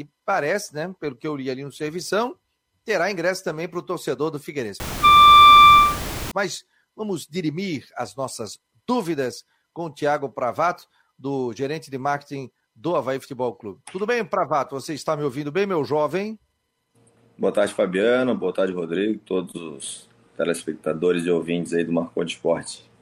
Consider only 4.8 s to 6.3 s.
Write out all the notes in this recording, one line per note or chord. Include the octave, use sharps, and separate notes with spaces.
D6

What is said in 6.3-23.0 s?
Mas vamos dirimir as nossas dúvidas com o Tiago Pravato, do gerente de marketing do Havaí Futebol Clube. Tudo bem, Pravato? Você está me ouvindo bem, meu jovem? Boa tarde, Fabiano. Boa tarde, Rodrigo. Todos os telespectadores e ouvintes aí do Marcou de Esporte.